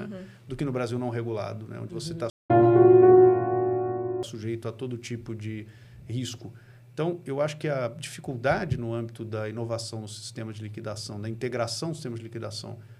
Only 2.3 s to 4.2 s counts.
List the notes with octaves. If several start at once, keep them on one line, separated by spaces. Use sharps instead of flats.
A#2 F4
F#4
F#4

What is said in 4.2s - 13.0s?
sujeito a todo tipo de risco. Então, eu acho que a dificuldade no âmbito da inovação no sistema de liquidação, da integração dos sistemas de liquidação